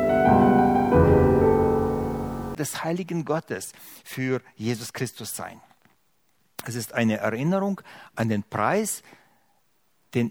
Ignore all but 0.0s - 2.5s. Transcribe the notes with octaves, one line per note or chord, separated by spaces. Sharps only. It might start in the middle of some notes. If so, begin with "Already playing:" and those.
Already playing: D2 D3 G3 B3 E5
F#5
C#2 B2 G3 B3 G5
F#5
G5
G5
F#1 E2 C#3 B4
G4
G4
A4